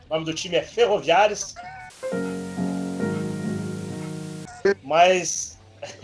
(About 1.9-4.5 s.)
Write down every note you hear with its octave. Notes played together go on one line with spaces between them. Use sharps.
C5
F#1 F#2 C#3 F#3 A#4
F#1 F#2 C#3 F#3
G#1 G#2 D#3 F#3 A#4
G#1 G#2 D#3 F#3
D#3 F#3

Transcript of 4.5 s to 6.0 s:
mas